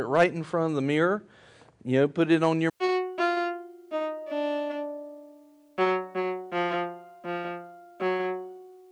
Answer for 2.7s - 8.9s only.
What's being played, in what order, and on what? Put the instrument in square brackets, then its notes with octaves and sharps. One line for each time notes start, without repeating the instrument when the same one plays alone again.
[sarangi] F#4
F4
D#4
D4
F#3
F#3
F3
F3
F#3